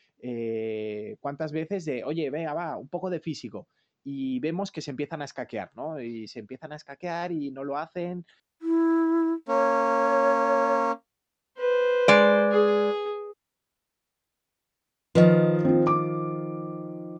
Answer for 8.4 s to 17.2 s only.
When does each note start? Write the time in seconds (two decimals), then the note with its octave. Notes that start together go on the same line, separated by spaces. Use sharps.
8.62 E4
9.48 A#3 C#4 C#5
11.58 B4 C5
12.08 G#3 D5
12.51 G#4
15.15 D#3 F3 B4 D#5
15.64 C4 F4
15.87 D6